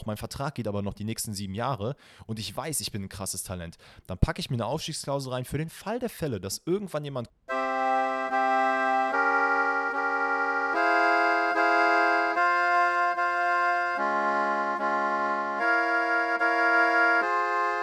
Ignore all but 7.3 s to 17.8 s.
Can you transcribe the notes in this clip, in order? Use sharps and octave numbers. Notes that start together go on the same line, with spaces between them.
C4 G4 C5 E5
C4 G4 C5 E5
C#4 G4 A#4
C#4 G4 A#4
E4 G#4 C5 F5
E4 G#4 C5 F5
F4 C5 F5
F4 C5 F5
G#3 C#4 F4
G#3 C#4 F4
E4 A#4 C#5 F5
E4 A#4 C#5 F5
F4 G#4 C5